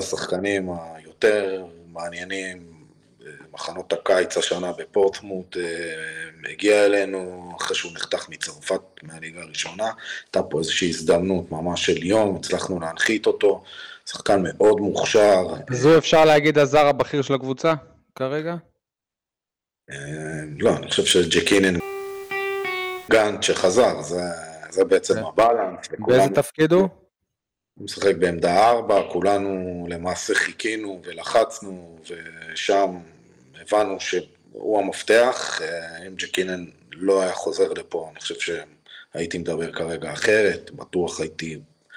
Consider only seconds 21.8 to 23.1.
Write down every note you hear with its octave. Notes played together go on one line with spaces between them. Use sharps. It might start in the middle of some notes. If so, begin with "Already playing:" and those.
Already playing: G4
G4
F#4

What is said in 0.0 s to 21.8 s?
השחקנים היותר מעניינים מחנות הקיץ השנה בפורטמוט, אה, הגיע אלינו אחרי שהוא נחתך מצרפת מהליגה הראשונה, הייתה פה איזושהי הזדמנות ממש של יום, הצלחנו להנחית אותו, שחקן מאוד מוכשר. זו אפשר להגיד הזר הבכיר של הקבוצה כרגע? אה, לא, אני חושב שג'קינן